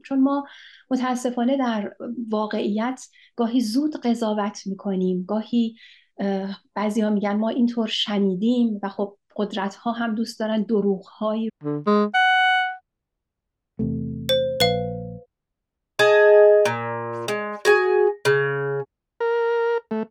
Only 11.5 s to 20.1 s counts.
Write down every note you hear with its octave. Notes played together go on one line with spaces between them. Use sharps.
D3
G#3
F#5
E2 C3 A3
C5
A#1 B4 F5
G#4 D#5 A5
A#2
G#3
F#4 G#4 G#5
C#3
A#4
A3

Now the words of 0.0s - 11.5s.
چون ما متاسفانه در واقعیت گاهی زود قضاوت می‌کنیم. گاهی بعضی ها میگن ما اینطور شنیدیم و خب قدرت ها هم دوست دارن دروغ هایی